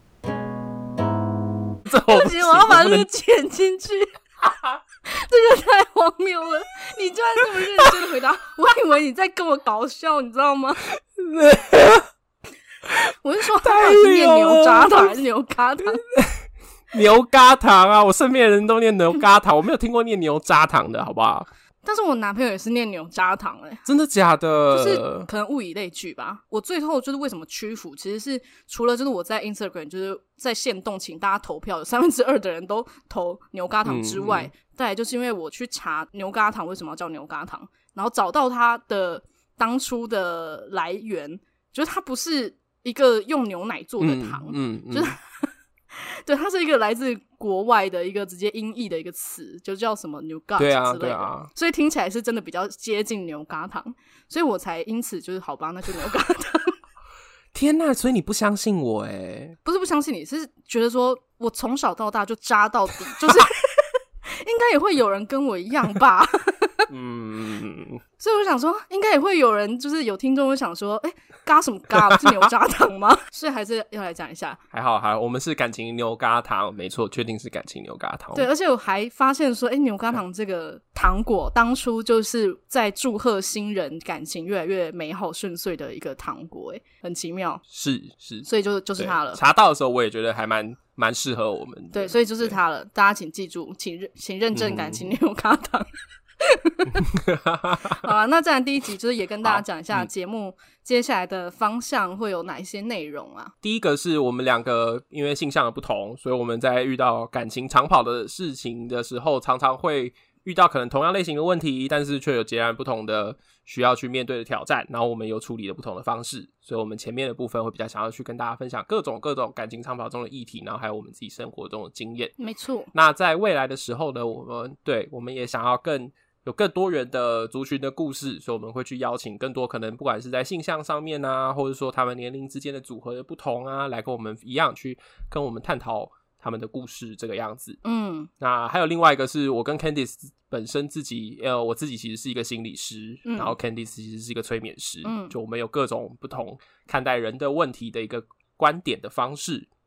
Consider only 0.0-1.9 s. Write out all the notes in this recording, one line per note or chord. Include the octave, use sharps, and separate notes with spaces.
B2 G#3 C#4
G#2 G#3 B3 E4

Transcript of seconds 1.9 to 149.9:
这我不行，我要把这个剪进去。这个太荒谬了！你居然这么认真的回答，我以为你在跟我搞笑，你知道吗？我是说，他是念牛轧糖还是牛轧糖？牛轧糖啊！我身边的人都念牛轧糖，我没有听过念牛轧糖的，好不好？但是我男朋友也是念牛轧糖哎，真的假的？就是可能物以类聚吧。我最后就是为什么屈服，其实是除了就是我在 Instagram 就是在线动请大家投票，有三分之二的人都投牛轧糖之外，再来就是因为我去查牛轧糖为什么要叫牛轧糖，然后找到它的 当初的来源，就是它不是一个用牛奶做的糖，嗯，嗯嗯就是。对，它是一个来自国外的一个直接音译的一个词，就叫什么牛轧之类的，对啊，对啊，所以听起来是真的比较接近牛轧糖，所以我才因此就是好吧，那就牛轧糖。天呐，所以你不相信我诶？不是不相信你，是觉得说我从小到大就渣到底，就是应该也会有人跟我一样吧。嗯，所以我想说，应该也会有人，就是有听众会想说，哎、欸，嘎什么嘎？不是牛轧糖吗？所以还是要来讲一下。还好，还好，我们是感情牛轧糖，没错，确定是感情牛轧糖。对，而且我还发现说，哎、欸，牛轧糖这个糖果当初就是在祝贺新人感情越来越美好顺遂的一个糖果，哎，很奇妙。是是，所以就就是它了。查到的时候，我也觉得还蛮蛮适合我们的。对，所以就是它了。大家请记住，请认请认证感情牛轧糖。嗯好啊，那这样第一集就是也跟大家讲一下节目接下来的方向会有哪一些内容啊？第一个是我们两个因为性向的不同，所以我们在遇到感情长跑的事情的时候，常常会遇到可能同样类型的问题，但是却有截然不同的需要去面对的挑战。然后我们有处理的不同的方式，所以我们前面的部分会比较想要去跟大家分享各种各种感情长跑中的议题，然后还有我们自己生活中的经验。没错。那在未来的时候呢，我们对我们也想要更。有更多元的族群的故事，所以我们会去邀请更多可能不管是在性向上面啊，或者说他们年龄之间的组合的不同啊，来跟我们一样去跟我们探讨他们的故事这个样子。嗯，那还有另外一个是我跟 Candice 本身自己，呃，我自己其实是一个心理师，嗯、然后 Candice 其实是一个催眠师，嗯，就我们有各种不同看待人的问题的一个 观点的方式。